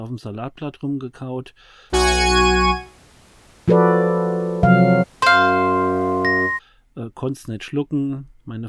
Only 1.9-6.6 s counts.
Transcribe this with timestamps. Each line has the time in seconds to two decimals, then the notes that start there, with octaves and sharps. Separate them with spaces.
1.92 B1 F#4 G#5 C#6 G#6 D#7
3.68 F3 F#4 A4 B4 D5
4.63 C3 F3 F#3 F5
5.22 F#2 C5 F5 C6
6.25 A#6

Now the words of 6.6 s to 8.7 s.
Äh, Konnt's nicht schlucken. Meine